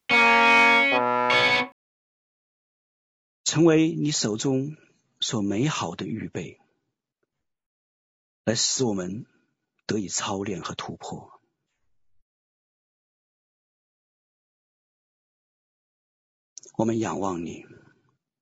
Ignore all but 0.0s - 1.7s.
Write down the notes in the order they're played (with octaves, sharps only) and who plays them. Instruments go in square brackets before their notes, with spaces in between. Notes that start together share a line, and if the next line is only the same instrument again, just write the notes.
[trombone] A#3 [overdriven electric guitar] C#4
[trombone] B2
[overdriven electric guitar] B3 C#5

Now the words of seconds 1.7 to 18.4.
成为你手中所美好的预备，来使我们得以操练和突破。我们仰望你，